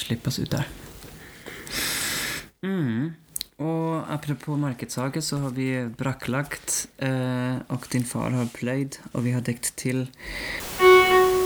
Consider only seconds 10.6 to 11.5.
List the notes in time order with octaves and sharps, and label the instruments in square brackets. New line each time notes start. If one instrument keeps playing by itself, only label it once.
[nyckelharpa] F#4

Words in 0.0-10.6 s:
slippes ut där. Mm. Og apropos marketshage så har vi brakklagt, eh, og din far har pløyd, og vi har dekt til